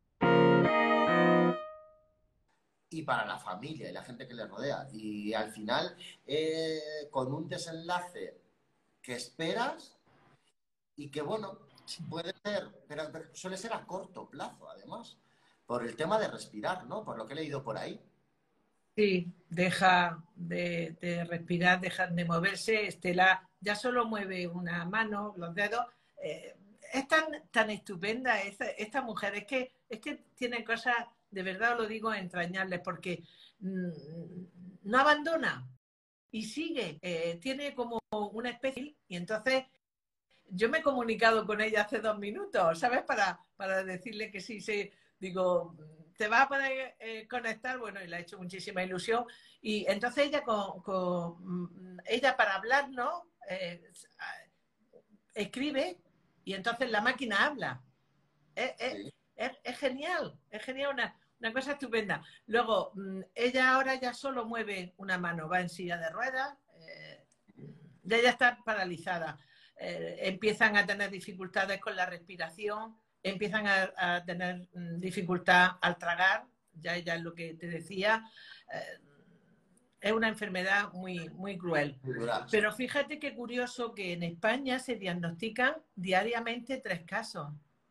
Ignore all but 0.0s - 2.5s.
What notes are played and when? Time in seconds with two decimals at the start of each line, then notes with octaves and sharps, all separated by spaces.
0.22 C#3 F3 A#3 A#4
0.65 A#3 D#4 G#4 D#5
1.07 F3 B3 D#4